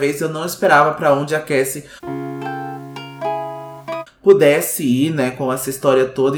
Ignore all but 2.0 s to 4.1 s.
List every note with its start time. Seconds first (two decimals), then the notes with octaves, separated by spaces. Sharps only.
2.03 C#3 F4
2.41 A4 G5
2.96 A#4
3.21 E4 G#4
3.88 E4 D#6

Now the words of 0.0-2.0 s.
vez, eu não esperava para onde a Cassie